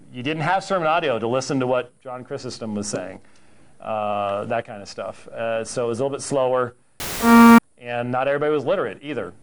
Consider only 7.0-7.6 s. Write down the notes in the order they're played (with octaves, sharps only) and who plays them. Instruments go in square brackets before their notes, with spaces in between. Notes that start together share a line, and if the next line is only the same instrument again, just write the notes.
[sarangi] A#3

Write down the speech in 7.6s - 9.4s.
and not everybody was literate either.